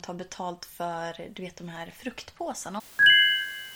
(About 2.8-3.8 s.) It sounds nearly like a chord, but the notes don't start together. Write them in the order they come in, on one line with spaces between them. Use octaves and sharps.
G#6 G6 F#7 C7